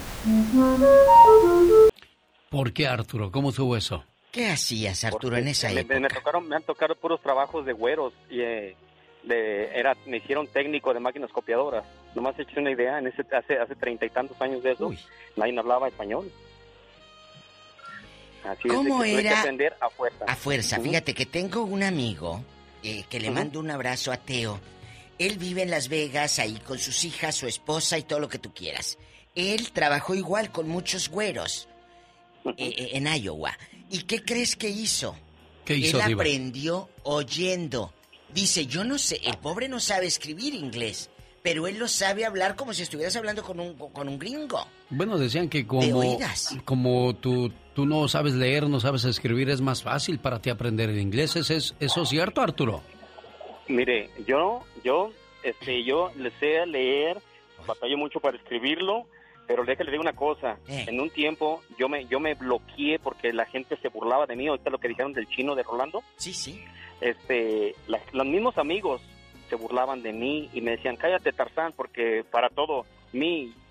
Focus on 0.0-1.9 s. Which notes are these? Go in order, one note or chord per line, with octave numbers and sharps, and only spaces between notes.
A3
C4
C#5
A#5
A4
F4
A4